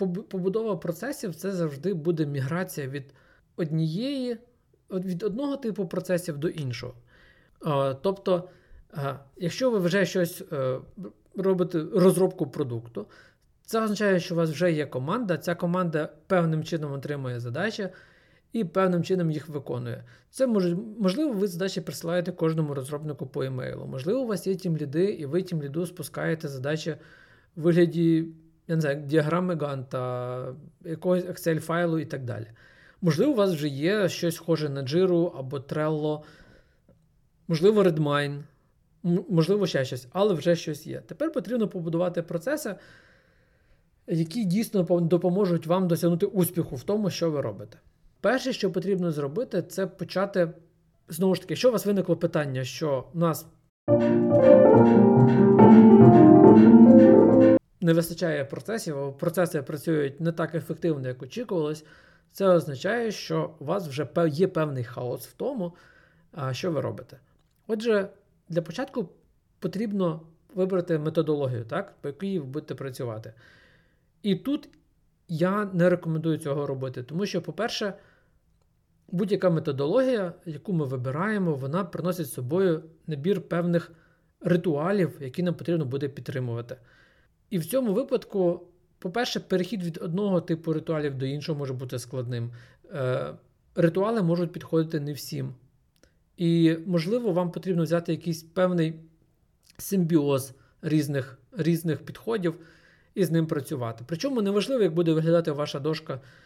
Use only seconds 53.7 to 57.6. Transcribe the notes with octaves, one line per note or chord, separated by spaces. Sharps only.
A#2 D4 D5
F3
A#2 D5
C5
G3 D4 D5
A4
A#2 A#3 A#4
G3
C3
G3
A#2 A3 A4
G3
G4
C3 F3 F4
D#4
G3 F4
G4
A2 A3 A4
F3 A#3 A#4
A2 C4 C5
F3 G4
A4
A#4
A2 C4 C5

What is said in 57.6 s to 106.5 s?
не вистачає процесів, або процеси працюють не так ефективно, як очікувалось, це означає, що у вас вже є певний хаос в тому, що ви робите. Отже, для початку потрібно вибрати методологію, так, по якій ви будете працювати. І тут я не рекомендую цього робити, тому що, по-перше, будь-яка методологія, яку ми вибираємо, вона приносить з собою набір певних ритуалів, які нам потрібно буде підтримувати. І в цьому випадку, по-перше, перехід від одного типу ритуалів до іншого може бути складним. Е, Ритуали можуть підходити не всім. І, можливо, вам потрібно взяти якийсь певний симбіоз різних різних підходів і з ним працювати. Причому неважливо, як буде виглядати ваша дошка